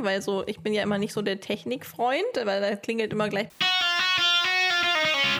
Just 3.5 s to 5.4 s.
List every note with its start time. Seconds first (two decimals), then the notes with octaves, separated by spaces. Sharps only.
3.62 F#4
3.81 F4
3.99 F#4
4.18 F4
4.44 F#4
4.70 F4
4.83 F4
4.95 D#4
5.05 D#4
5.14 C#4
5.24 F4